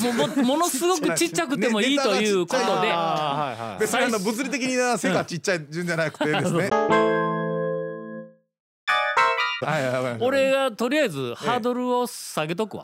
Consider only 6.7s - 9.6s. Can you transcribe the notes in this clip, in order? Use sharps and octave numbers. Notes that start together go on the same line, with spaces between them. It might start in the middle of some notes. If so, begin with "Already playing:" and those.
A3 D4 G#4
E3 A3 C5 G#6
D5 D#5 F#5 G#5 D6 A6
A#4 C5 E5 C#6 E6
B5 D6 D#6 F6 A#6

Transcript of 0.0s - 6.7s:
もうもものすごくちっちゃくてもいいということで、別にあの物理的にな背がちっちゃい順じゃなくてですね。